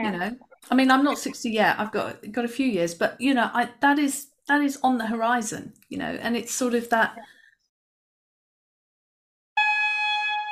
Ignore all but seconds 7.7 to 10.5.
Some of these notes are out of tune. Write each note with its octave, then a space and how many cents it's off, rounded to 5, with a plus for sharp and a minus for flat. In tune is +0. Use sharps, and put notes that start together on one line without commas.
G#5 +25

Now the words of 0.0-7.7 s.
you know? I mean i'm not 60 yet. I've got got a few years. But you know i that is that is on the horizon, you know, and it's sort of that, yeah,